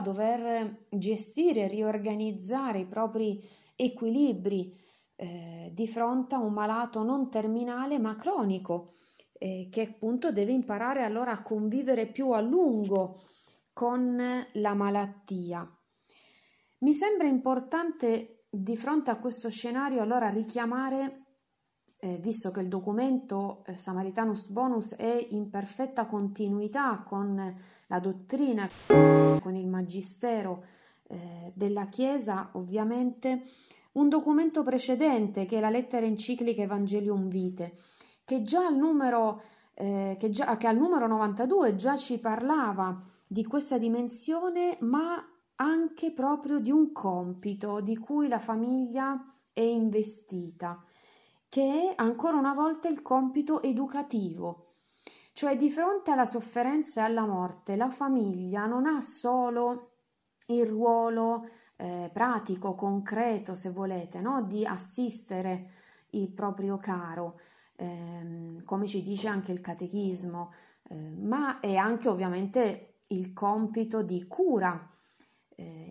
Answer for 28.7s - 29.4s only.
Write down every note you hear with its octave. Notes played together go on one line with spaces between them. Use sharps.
D#3 C#4 G#4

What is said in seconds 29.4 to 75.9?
con il magistero eh, della Chiesa, ovviamente un documento precedente che è la lettera enciclica Evangelium Vitae, che già al numero, eh, che già, che al numero 92 già ci parlava di questa dimensione, ma anche proprio di un compito di cui la famiglia è investita, che è ancora una volta il compito educativo. Cioè di fronte alla sofferenza e alla morte la famiglia non ha solo il ruolo eh, pratico, concreto, se volete, no? di assistere il proprio caro, ehm, come ci dice anche il catechismo, eh, ma è anche ovviamente il compito di cura eh,